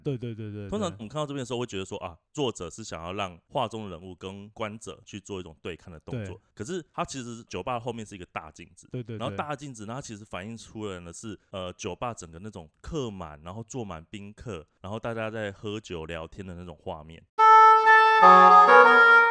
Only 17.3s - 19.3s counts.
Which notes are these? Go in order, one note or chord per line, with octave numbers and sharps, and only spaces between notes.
A4
A4 A5
F#3 G#4
G#4
B3 A#4 C#5
A#4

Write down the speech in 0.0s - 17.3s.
对对对对，对通常我们看到这边的时候，会觉得说啊，作者是想要让画中的人物跟观者去做一种对看的动作。可是他其实酒吧后面是一个大镜子，对对，然后大镜子呢，它其实反映出来的是呃酒吧整个那种客满，然后坐满宾客，然后大家在喝酒聊天的那种画面。